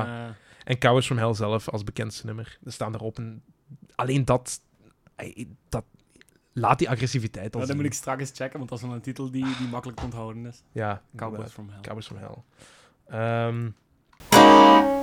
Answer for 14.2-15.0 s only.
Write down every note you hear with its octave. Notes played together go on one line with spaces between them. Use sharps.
G#3 A#3 C#4 D#4 F#4 G4 B5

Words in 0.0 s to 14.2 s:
ja. En Cowboys from Hell zelf als bekendste nummer. Er staan erop. En alleen dat, dat laat die agressiviteit al Ja, zien. moet ik straks eens checken, want dat is wel een titel die, die makkelijk te onthouden is. Ja, Cowboys from Hell. Cowboys from Hell. Ehm,